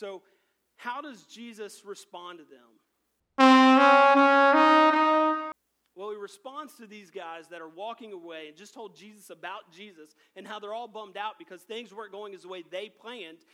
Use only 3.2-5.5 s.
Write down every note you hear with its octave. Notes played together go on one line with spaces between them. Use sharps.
C4
C#4
C#4
D#4
D#4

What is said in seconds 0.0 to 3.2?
So, how does Jesus respond to them?